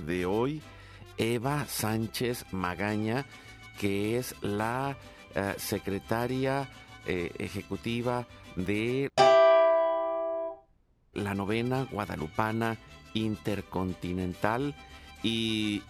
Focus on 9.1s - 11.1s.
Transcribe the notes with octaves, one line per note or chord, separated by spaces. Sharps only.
E4 G4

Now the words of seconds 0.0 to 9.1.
de hoy, Eva Sánchez Magaña, que es la eh, secretaria eh, ejecutiva de